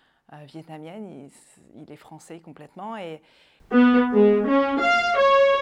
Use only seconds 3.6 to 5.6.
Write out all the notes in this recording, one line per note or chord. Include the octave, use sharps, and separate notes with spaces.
B3
G#3
C#4
F5
C#5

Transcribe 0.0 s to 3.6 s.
vietnamienne, il, est français complètement et,